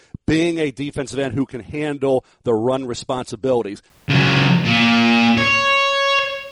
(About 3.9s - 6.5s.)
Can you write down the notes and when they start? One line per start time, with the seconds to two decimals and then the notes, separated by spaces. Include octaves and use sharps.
4.09 C#2 F#3
4.65 A#2
5.38 C#5